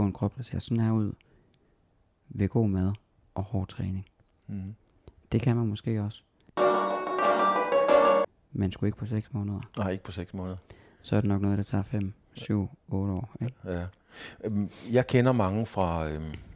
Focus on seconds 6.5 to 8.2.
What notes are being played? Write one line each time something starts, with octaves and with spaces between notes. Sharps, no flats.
G3 A#3 D4 F#4
F#4
F#4
F#4
G4
G3 A#3 D4 F#4
G4
B4
C#5
G3 A#3 D4 C#5
C#5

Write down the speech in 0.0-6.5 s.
en krop, der ser sådan her ud, ved god mad og hård træning. Mm. Det kan man måske også,